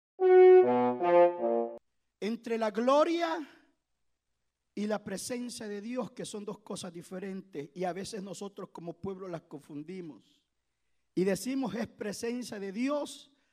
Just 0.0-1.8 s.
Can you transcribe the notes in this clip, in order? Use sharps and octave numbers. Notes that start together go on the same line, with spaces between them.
F#4
B2
F3
A#2